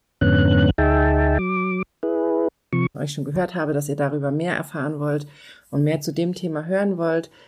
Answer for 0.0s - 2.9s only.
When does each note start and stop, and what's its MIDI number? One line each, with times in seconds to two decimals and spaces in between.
0.21 0.70 41
0.21 0.70 44
0.21 0.70 50
0.21 0.70 59
0.21 0.70 61
0.21 0.70 90
0.78 1.38 38
0.78 1.38 63
0.78 1.38 68
0.78 1.38 76
0.78 1.38 79
0.78 1.38 81
1.39 1.82 54
1.39 1.82 86
2.03 2.48 64
2.03 2.48 68
2.03 2.48 71
2.73 2.87 48
2.73 2.87 53
2.73 2.87 85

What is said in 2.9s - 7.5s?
euch schon gehört habe, dass ihr darüber mehr erfahren wollt und mehr zu dem Thema hören wollt,